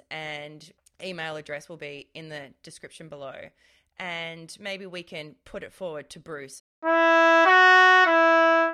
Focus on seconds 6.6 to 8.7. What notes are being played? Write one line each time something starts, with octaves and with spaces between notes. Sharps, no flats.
E4
F#4
E4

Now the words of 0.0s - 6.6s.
and email address will be in the description below and maybe we can put it forward to Bruce